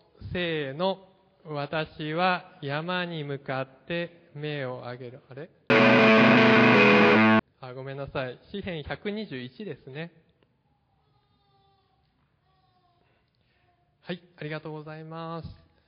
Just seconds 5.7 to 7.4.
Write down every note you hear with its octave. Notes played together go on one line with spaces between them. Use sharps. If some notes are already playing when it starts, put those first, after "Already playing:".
Already playing: B2 A4 C#5
A3
A3
B2
A3
B2
G#3 G#4 B4
A2
A2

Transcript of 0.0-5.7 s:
う。せーの。私は山に向かって目を上げる。あれ？